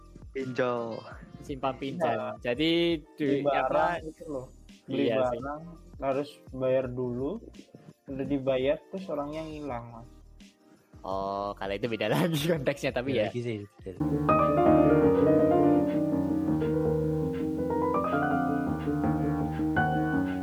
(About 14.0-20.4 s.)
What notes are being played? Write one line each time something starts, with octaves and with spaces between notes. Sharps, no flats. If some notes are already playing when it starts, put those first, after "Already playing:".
Already playing: D#2 D3
D3
D#2 D#5 D#6
D5 D6
D3
F4 F5
D#2 D#4 D#5
D4 D5
D3
A#4
F#2 A#4
B4
D3
D#4 D#5
F#2 D#4 D#5
F4 F5
D3
D4 D5
F#2
D#3
F#2
D#3
D#2
A#4
D#3
B4
D#2 A#4
D#3
F2
D#3
F2 B4
A#4 A#5
D#3
B4 B5
F2 D5 D6
D#5 D#6
D3 F5 F6
F#5 F#6
F2 F5 F6
D3
D#2
D3
D#2
D3
D#2
D#3
D#2 F#5 F#6
D#3
F#2